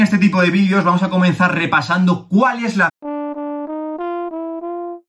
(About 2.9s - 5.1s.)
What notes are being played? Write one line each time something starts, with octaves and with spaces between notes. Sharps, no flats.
D4
D4
D#4
F4
E4
F4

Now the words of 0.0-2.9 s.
este tipo de vídeos, vamos a comenzar repasando cuál es la